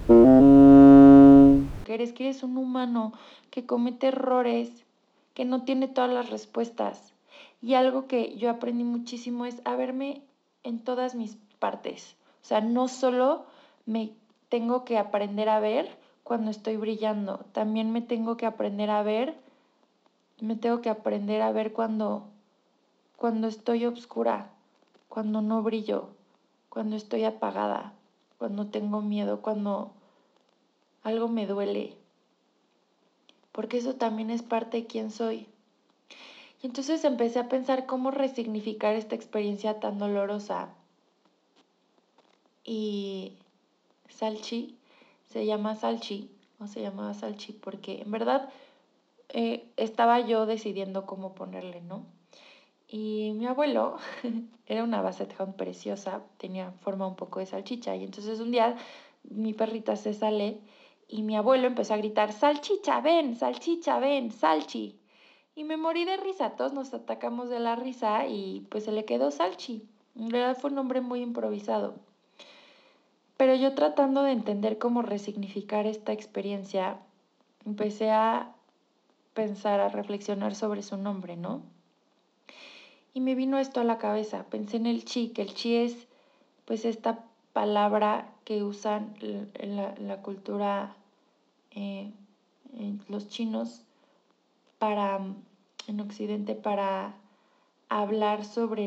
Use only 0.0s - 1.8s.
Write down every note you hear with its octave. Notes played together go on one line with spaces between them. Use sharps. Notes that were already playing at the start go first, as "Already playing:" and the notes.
A#2
C3
C#3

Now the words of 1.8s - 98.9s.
que eres, que eres un humano que comete errores, que no tiene todas las respuestas. Y algo que yo aprendí muchísimo es a verme en todas mis partes. O sea, no solo me tengo que aprender a ver cuando estoy brillando, también me tengo que aprender a ver, me tengo que aprender a ver cuando, cuando estoy oscura, cuando no brillo, cuando estoy apagada, cuando tengo miedo, cuando algo me duele, porque eso también es parte de quién soy. Y entonces empecé a pensar cómo resignificar esta experiencia tan dolorosa. Y Salchi se llama Salchi, o se llamaba Salchi, porque en verdad eh, estaba yo decidiendo cómo ponerle, ¿no? Y mi abuelo era una Basset Hound preciosa, tenía forma un poco de salchicha. Y entonces un día mi perrita se sale y mi abuelo empezó a gritar, salchicha, ven, salchicha, ven, salchi. Y me morí de risa, todos nos atacamos de la risa y pues se le quedó salchi. En realidad fue un nombre muy improvisado. Pero yo tratando de entender cómo resignificar esta experiencia, empecé a pensar, a reflexionar sobre su nombre, ¿no? Y me vino esto a la cabeza, pensé en el chi, que el chi es pues esta palabra que usan en la, cultura, eh, en los chinos, para, en Occidente, para hablar sobre